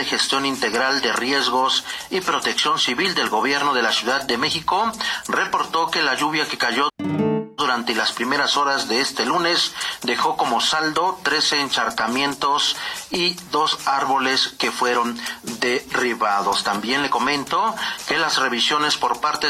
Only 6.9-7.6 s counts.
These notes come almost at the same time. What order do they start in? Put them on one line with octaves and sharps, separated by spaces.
D4 F#3 D#3 D#4 A3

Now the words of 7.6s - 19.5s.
durante las primeras horas de este lunes dejó como saldo 13 encharcamientos y dos árboles que fueron derribados. También le comento que las revisiones por parte